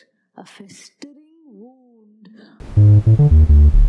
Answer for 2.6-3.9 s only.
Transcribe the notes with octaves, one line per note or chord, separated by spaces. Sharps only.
G#2
A2
D3
D#2
D2
D1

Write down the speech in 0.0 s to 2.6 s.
a festering wound